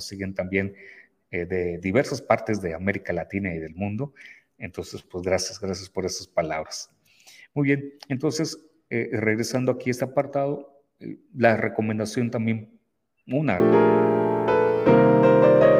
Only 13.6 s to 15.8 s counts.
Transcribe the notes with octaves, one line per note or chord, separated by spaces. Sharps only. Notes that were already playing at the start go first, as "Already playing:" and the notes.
Already playing: A#2 F3 A3 D4 G4 A4
G#4 A#4
A4 B4
C3 D#3 G3 A#3 A#4 C5
A#4 C5
C5 D5
C#5 D#5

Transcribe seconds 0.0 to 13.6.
siguen también eh, de diversas partes de América Latina y del mundo. Entonces, pues gracias, gracias por esas palabras. Muy bien, entonces, eh, regresando aquí a este apartado, la recomendación también, una